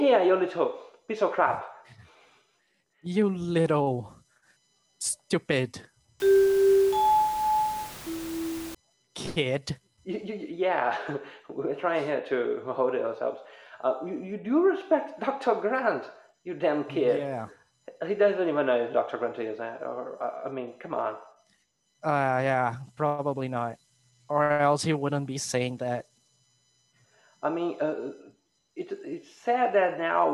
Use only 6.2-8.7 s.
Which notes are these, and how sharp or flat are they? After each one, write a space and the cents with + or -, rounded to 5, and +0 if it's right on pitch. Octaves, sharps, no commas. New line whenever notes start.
G4 -5
A5 -45
E4 -10